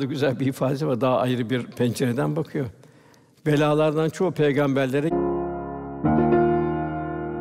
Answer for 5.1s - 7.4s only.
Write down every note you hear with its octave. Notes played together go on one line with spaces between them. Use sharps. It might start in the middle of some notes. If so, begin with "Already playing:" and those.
Already playing: C#2 C#3 F3 F4
D#2 D#3
F4
F4